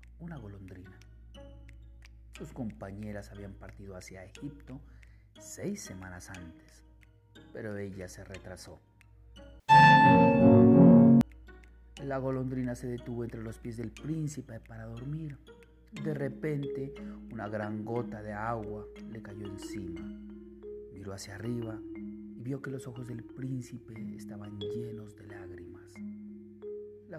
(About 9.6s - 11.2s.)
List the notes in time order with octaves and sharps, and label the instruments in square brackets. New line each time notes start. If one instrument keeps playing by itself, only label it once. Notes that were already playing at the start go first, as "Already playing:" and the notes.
[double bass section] D3 F3 A3 C4 [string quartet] A5
[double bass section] C3 F3 A#3 C#4
A2 F#3 A#3 C#4
C#3 F3 A#3 C#4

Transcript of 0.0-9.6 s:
una golondrina. Sus compañeras habían partido hacia Egipto seis semanas antes, pero ella se retrasó.